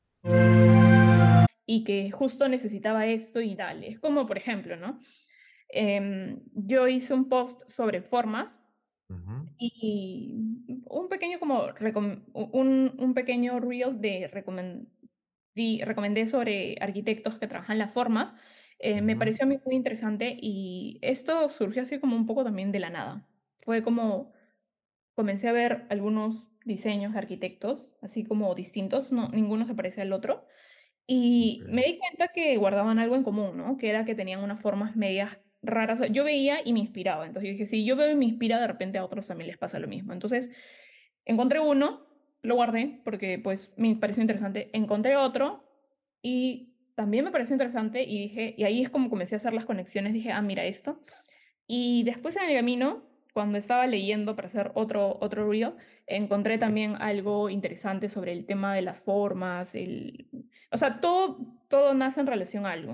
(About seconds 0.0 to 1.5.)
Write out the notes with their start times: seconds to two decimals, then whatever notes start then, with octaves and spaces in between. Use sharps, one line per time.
0.23 A2 F3 C5
0.66 G5
1.06 A2 E3 F5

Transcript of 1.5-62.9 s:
y que justo necesitaba esto y dale. Es como, por ejemplo, ¿no? Em, yo hice un post sobre formas Ujú. Y un pequeño como un un pequeño reel de recomen di recomendé sobre arquitectos que trabajan las formas, eh, me Ujú. pareció a mí muy interesante, y esto surgió así como un poco también de la nada. Fue como comencé a ver algunos diseños de arquitectos, así como distintos, no ninguno se parece al otro, y me Okey. di cuenta que guardaban algo en común, ¿no? Que era que tenían unas formas medias raras. Yo veía y me inspiraba. Entonces yo dije: "Si yo veo y me inspira, de repente a otros también les pasa lo mismo". Entonces, encontré uno, lo guardé porque, pues, me pareció interesante. Encontré otro y también me pareció interesante, y dije y ahí es como comencé a hacer las conexiones, dije: "Ah, mira esto". Y después en el camino, cuando estaba leyendo para hacer otro otro reel, encontré también algo interesante sobre el tema de las formas, el o sea, todo todo nace en relación a algo.